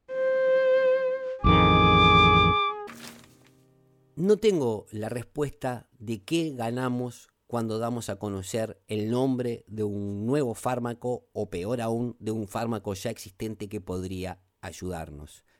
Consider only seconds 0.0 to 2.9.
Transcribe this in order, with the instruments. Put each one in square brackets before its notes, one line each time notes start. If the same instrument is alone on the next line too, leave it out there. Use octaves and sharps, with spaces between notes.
[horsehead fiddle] C5
[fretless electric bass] A1 F2 D#3 [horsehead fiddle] G#4 [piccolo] D6